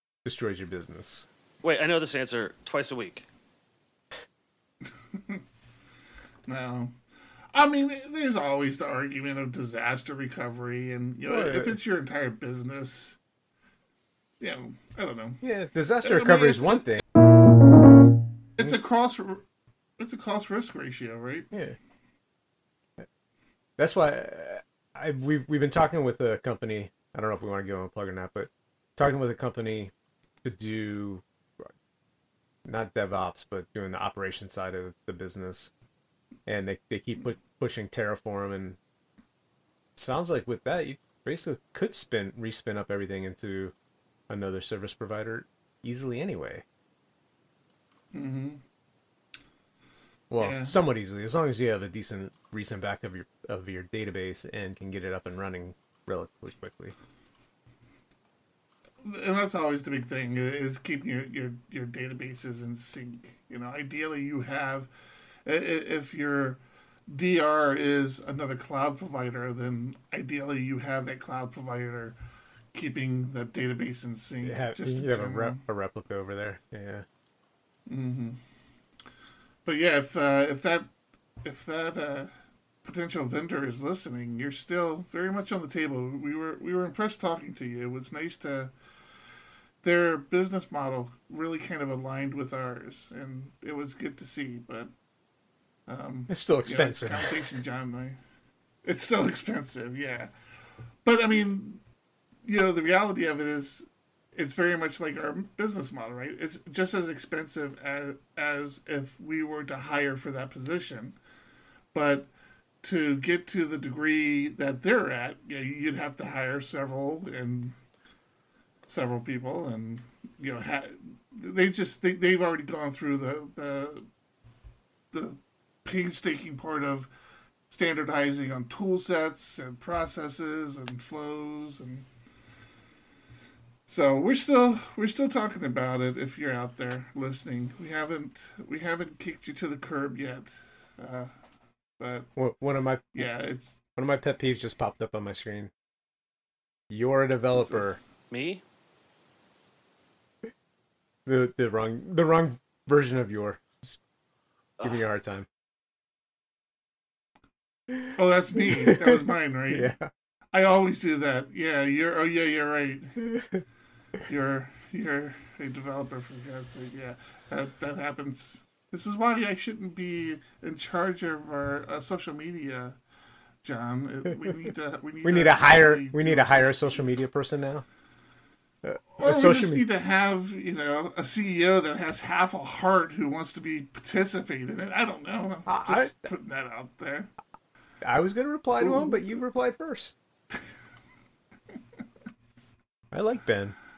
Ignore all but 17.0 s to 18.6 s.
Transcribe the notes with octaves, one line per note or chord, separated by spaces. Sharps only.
A#2 E4
A#2
C#4
A#2 D#4
C#4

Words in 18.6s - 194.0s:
It's a cost. It's a cost risk ratio, right? Yeah. That's why I we've we've been talking with a company. I don't know if we want to give them a plug or not, but talking with a company to do not DevOps, but doing the operation side of the business, and they they keep pu- pushing Terraform, and sounds like with that you basically could spin respin up everything into another service provider easily anyway. Mm-hmm. Well, Yeah. somewhat easily, as long as you have a decent recent back of your of your database and can get it up and running relatively quickly. and that's always the big thing is keeping your your, your databases in sync. You know, ideally you have if your DR is another cloud provider, then ideally you have that cloud provider keeping that database in sync. You have, you have a, rep, a replica over there. Yeah. Hmm. But yeah, if uh, if that if that uh, potential vendor is listening, you're still very much on the table. We were we were impressed talking to you. It was nice to their business model really kind of aligned with ours, and it was good to see. But um, It's still you know, it's expensive. conversation, John. and I- It's still expensive, yeah. But I mean, you know, the reality of it is, it's very much like our business model, right? It's just as expensive as as if we were to hire for that position, but to get to the degree that they're at, you know, you'd have to hire several and several people, and you know, ha- they just they, they've already gone through the the the painstaking part of standardizing on tool sets and processes and flows and so we're still we're still talking about it if you're out there listening we haven't we haven't kicked you to the curb yet uh, but One one of my yeah it's one of my pet peeves just popped up on my screen. You're a developer. Me? The the wrong the wrong version of your. Just Give me a hard time. Oh that's me that was mine right Yeah. i always do that yeah you're oh yeah you're right you're you're a developer for God's sake. Yeah, that that happens. This is why I shouldn't be in charge of our uh, social media, John. It- We need to we need We need to hire we need to hire a social media person now. Uh, Or we just me- need to have you know a CEO that has half a heart who wants to be participating in it. I don't know. I'm I- just putting that out there. I was gonna reply to him, but you replied first. I like Ben.